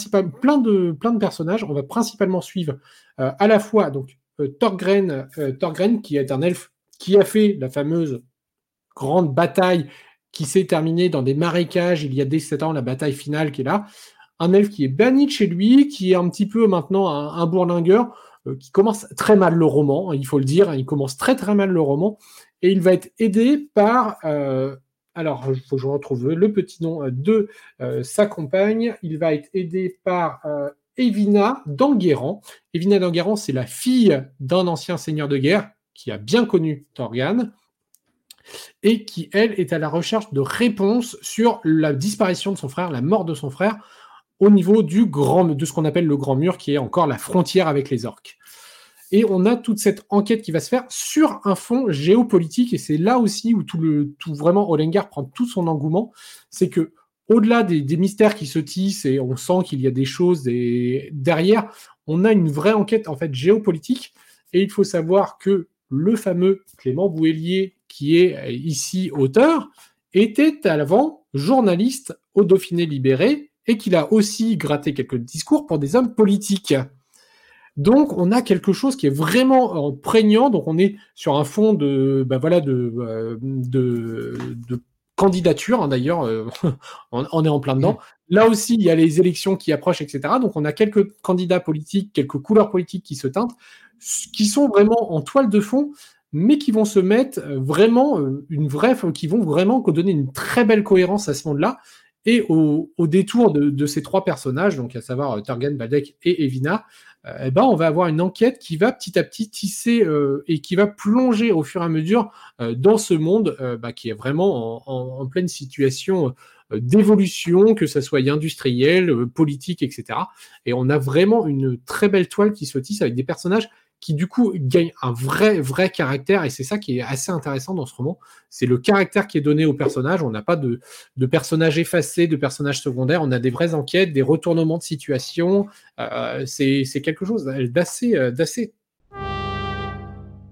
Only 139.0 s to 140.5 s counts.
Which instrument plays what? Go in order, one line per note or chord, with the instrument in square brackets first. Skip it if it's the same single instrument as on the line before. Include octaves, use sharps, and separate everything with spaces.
[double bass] G1 C#2 [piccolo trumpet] G4